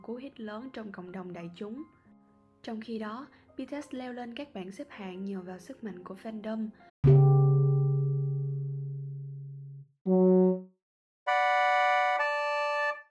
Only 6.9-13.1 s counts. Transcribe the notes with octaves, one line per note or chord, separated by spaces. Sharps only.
C#3 B3 G4
F#3
D5 F#5 B5
D5 A5